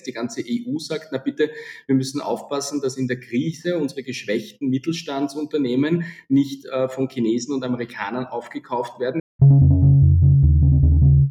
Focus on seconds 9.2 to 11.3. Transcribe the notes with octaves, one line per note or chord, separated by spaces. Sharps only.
C#3
C#4
F2 C4
C#4
C#3
F2
C#3
D#2
C#3 C#4
C4
D#2 C4
C#4
C#3 C4